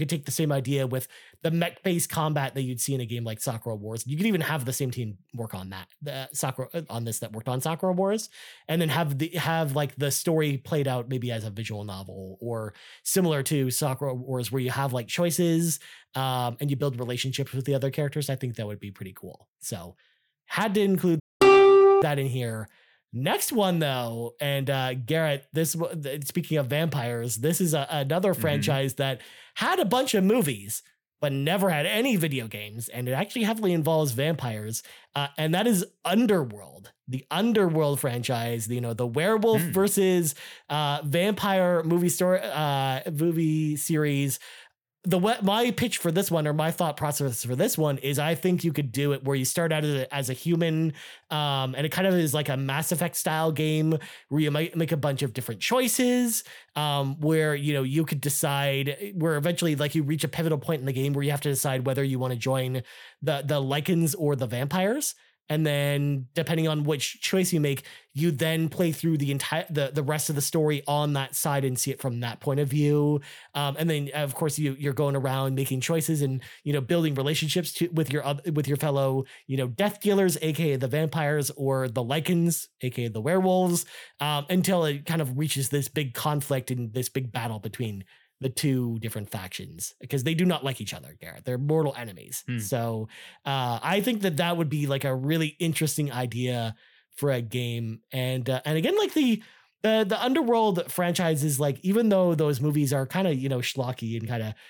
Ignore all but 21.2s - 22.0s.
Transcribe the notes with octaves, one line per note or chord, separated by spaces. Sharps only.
G4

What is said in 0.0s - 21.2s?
could take the same idea with the mech based combat that you'd see in a game like Sakura Wars. You could even have the same team work on that the Sakura uh, on this that worked on Sakura Wars, and then have the have like the story played out maybe as a visual novel or similar to Sakura Wars where you have like choices um, and you build relationships with the other characters. I think that would be pretty cool. So had to include